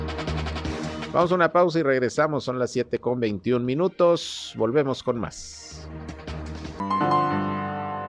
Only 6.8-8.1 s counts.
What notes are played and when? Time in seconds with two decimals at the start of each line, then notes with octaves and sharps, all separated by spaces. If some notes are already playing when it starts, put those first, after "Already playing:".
Already playing: G2 B5
6.90 C6
7.00 D3 F3
7.11 C6
7.31 G2